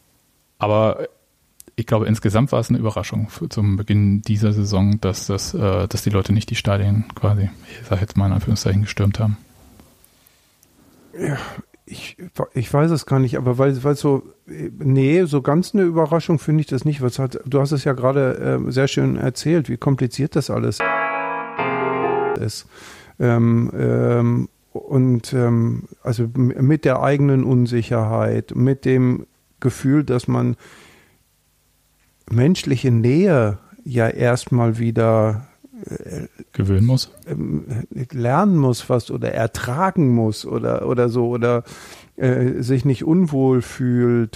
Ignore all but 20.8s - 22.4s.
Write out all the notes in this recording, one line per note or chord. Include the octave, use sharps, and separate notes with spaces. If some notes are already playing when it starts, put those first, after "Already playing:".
Already playing: E3 A#3 C#4 E4 A#4 C#5
C3 F3 A#3 G#4 C5
G4 A#4
A#4
F4 G#4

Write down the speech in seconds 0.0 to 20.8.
Aber ich glaube, insgesamt war es eine Überraschung für, zum Beginn dieser Saison, dass das, äh, dass die Leute nicht die Stadien quasi, ich sage jetzt mal in Anführungszeichen, gestürmt haben. Ja, ich, ich weiß es gar nicht, aber weil, weil so, nee, so ganz eine Überraschung finde ich das nicht. Was hat, du hast es ja gerade äh, sehr schön erzählt, wie kompliziert das alles